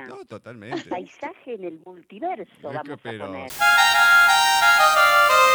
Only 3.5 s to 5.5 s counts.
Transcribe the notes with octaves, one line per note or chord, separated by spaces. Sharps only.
F5 G#5
G5 A#5
F5 G#5
G5 A#5
F5 G#5
D#5 G5
D5 F5
C5 D#5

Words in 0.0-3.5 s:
No, totalmente. Paisaje en el multiverso, vamos pero, a poner.